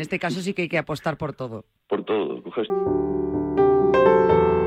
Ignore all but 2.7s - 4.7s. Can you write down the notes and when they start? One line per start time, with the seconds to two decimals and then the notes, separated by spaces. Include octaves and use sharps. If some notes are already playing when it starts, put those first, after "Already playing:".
Already playing: F#3 G4
2.86 D2
3.09 F#3
3.33 D2
3.57 C3 G4
3.81 F#3
3.94 C5
4.05 F#3 A4
4.29 E2 A4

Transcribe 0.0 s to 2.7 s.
este caso sí que hay que apostar por todo. Por todo. Coges